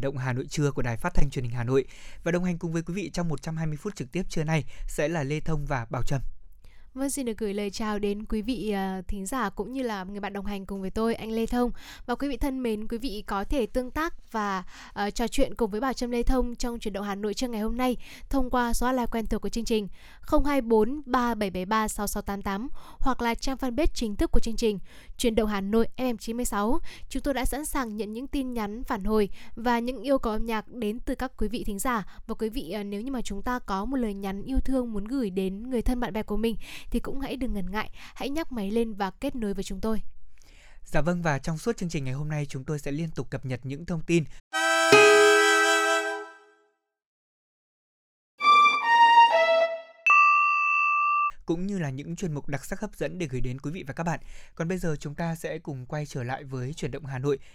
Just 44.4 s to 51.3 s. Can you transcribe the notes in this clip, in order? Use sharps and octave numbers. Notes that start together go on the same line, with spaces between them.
E4 E5 G5
G#4
D6
A#5
E5
D6 E7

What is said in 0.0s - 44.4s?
động Hà Nội trưa của Đài Phát thanh Truyền hình Hà Nội. Và đồng hành cùng với quý vị trong 120 phút trực tiếp trưa nay sẽ là Lê Thông và Bảo Trâm. Vâng, xin được gửi lời chào đến quý vị uh, thính giả cũng như là người bạn đồng hành cùng với tôi, anh Lê Thông. Và quý vị thân mến, quý vị có thể tương tác và uh, trò chuyện cùng với Bảo Trâm Lê Thông trong chuyển động Hà Nội trưa ngày hôm nay thông qua số hotline quen thuộc của chương trình 024 3773 6688 hoặc là trang fanpage chính thức của chương trình Chuyển động Hà Nội FM96. Chúng tôi đã sẵn sàng nhận những tin nhắn phản hồi và những yêu cầu âm nhạc đến từ các quý vị thính giả. Và quý vị uh, nếu như mà chúng ta có một lời nhắn yêu thương muốn gửi đến người thân bạn bè của mình thì cũng hãy đừng ngần ngại, hãy nhắc máy lên và kết nối với chúng tôi. Dạ vâng và trong suốt chương trình ngày hôm nay chúng tôi sẽ liên tục cập nhật những thông tin